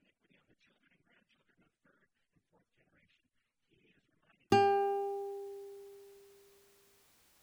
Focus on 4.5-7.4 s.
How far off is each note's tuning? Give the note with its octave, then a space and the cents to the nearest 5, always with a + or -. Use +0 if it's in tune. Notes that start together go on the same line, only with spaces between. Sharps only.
G4 +30